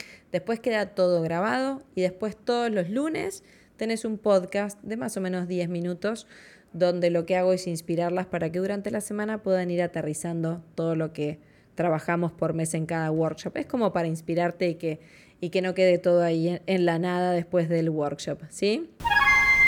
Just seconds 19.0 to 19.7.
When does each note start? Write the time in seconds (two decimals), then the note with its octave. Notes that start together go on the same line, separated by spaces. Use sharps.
19.05 A#5
19.10 G#5
19.15 G#6
19.20 C#6
19.26 C7